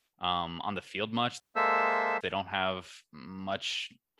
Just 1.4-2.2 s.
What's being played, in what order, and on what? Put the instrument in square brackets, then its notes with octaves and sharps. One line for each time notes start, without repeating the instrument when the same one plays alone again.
[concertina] G#3 A#3 A4 C5 E5 E6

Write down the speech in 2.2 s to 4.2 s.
They don't have much